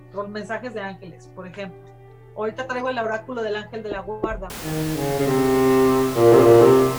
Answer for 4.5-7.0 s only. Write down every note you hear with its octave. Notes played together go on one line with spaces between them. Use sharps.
D#3
C#3
C#3
C3
A#2
C3
A#2
C3